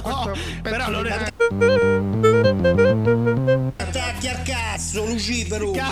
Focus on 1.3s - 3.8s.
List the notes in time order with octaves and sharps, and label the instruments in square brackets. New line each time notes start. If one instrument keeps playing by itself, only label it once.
[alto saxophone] A#4
[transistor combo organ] G2
[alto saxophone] A#4
C5
A#4
[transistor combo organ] G2
A2
[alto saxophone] A4
A#4
[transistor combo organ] G2 [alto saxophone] C5
[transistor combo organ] F2 [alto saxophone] C5
[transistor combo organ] G2 [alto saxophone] A#4
[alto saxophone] C5
[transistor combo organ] A2
[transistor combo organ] A#2 [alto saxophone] A#4
[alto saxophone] A#4
[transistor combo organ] C3
[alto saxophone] C5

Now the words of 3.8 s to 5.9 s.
Attacchi al cazzo, Lucifero!